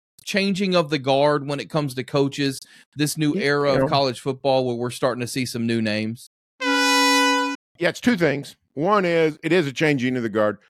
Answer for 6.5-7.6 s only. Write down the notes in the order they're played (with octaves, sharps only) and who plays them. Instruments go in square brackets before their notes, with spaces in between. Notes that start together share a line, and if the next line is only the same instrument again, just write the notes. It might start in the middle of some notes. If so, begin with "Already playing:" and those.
[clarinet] C#4 [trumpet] B4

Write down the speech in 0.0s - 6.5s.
changing of the guard when it comes to coaches? This new era of college football where we're starting to see some new names.